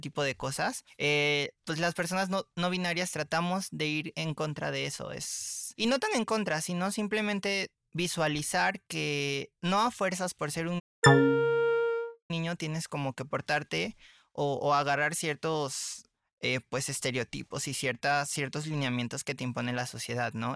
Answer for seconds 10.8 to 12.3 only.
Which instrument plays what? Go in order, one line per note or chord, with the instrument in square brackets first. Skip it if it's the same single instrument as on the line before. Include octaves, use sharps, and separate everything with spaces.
[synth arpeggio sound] C#3 A6 [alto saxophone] A#4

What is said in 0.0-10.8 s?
tipo de cosas. Eh, pues las personas no, no binarias tratamos de ir en contra de eso, es... Y no tan en contra, sino simplemente visualizar que no a fuerzas por ser un